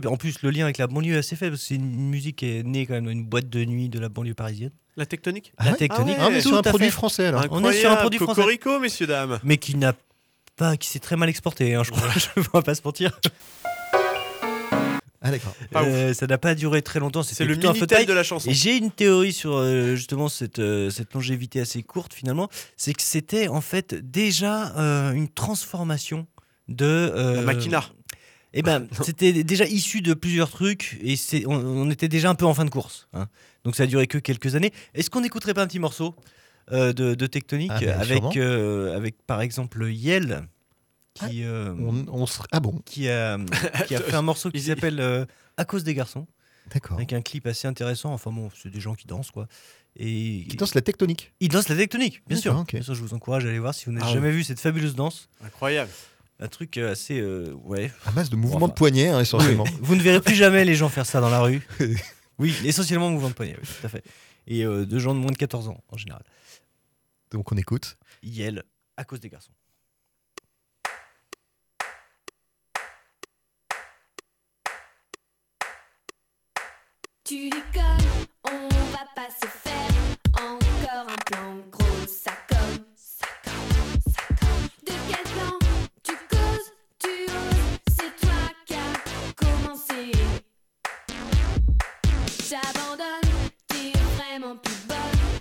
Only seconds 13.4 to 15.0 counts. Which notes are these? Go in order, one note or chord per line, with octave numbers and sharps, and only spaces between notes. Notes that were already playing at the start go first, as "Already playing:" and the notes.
F5
F#4 G4 B4 C#5 D#5
D7 F7
A#3 A4
C#3 E3 G#3 A#3 B3 C#4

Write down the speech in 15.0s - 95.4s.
Ah d'accord. Euh, ça n'a pas duré très longtemps. C'est C'était le minitel de la chanson. Et j'ai une théorie sur euh, justement cette, euh, cette longévité assez courte finalement, c'est que c'était en fait déjà euh, une transformation de euh, La Machina. Eh ben, c'était déjà issu de plusieurs trucs et c'est, on, on était déjà un peu en fin de course. hein. Donc ça a duré que quelques années. Est-ce qu'on n'écouterait pas un petit morceau euh, de, de Tectonique Ah, ben, avec, sûrement. avec par exemple Yel qui euh, On, on se- Ah bon, qui a qui a fait un morceau qui s'appelle euh, À cause des garçons d'accord. avec un clip assez intéressant. Enfin bon, c'est des gens qui dansent quoi. Et Qui danse la tectonique. ils dansent la tectonique, bien sûr. Bien sûr, je vous encourage à aller voir si vous n'avez Ah jamais vu cette fabuleuse danse. Incroyable. Un truc euh, assez euh, ouais. Un masse de mouvements Enfin. de poignets, hein, essentiellement. Vous ne verrez plus jamais les gens faire ça dans la rue. Oui, essentiellement mouvement de poignet, oui, tout à fait. Et euh, de gens de moins de 14 ans en général. Donc on écoute. Yel à cause des garçons. Tu déconnes, on va pas se J'abandonne, t'es vraiment plus bonne